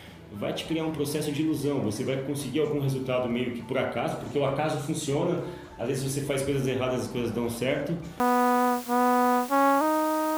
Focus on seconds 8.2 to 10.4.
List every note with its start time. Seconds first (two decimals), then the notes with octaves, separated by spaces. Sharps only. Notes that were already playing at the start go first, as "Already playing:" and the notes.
Already playing: B3
8.89 B3
9.51 C#4
9.81 D#4